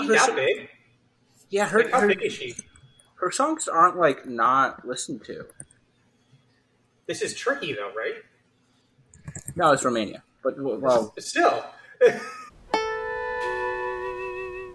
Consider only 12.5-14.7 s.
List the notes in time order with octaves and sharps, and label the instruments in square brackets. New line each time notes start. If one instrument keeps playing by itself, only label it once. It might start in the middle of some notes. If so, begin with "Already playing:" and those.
[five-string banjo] A4 [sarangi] B4 [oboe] A5
[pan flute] F#4